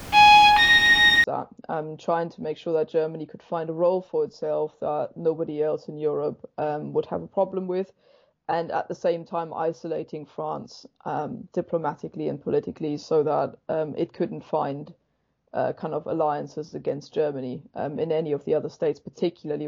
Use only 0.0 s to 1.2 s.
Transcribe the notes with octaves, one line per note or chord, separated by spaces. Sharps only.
G#5
A#6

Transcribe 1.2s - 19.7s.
that, um, trying to make sure that Germany could find a role for itself that nobody else in Europe um, would have a problem with, and at the same time isolating France um, diplomatically and politically so that um, it couldn't find uh, kind of alliances against Germany um, in any of the other states, particularly